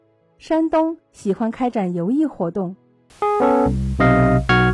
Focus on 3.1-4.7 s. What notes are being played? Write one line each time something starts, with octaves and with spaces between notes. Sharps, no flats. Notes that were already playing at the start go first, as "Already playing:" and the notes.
G#4
B3 C#4 A4
C2
B1 C3 D#5 F5
B1 F#4 C#6 F6 G#6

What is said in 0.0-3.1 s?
山东喜欢开展游艺活动，